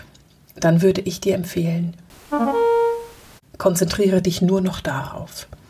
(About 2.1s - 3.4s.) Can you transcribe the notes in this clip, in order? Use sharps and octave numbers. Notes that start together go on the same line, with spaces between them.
D4
A#3
C#4
A#4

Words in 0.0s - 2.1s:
dann würde ich dir empfehlen,